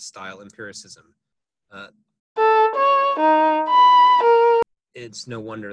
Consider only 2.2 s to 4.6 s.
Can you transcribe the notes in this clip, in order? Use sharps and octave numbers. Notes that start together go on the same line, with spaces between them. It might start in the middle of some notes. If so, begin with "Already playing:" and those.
A4
C#5
D#4
B5
A#4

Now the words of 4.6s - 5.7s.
it's no wonder